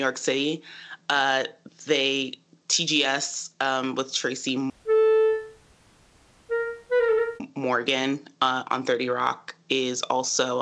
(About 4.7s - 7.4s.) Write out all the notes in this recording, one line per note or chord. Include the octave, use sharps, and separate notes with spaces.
A4
A#4
B4
A#4
A4
A#4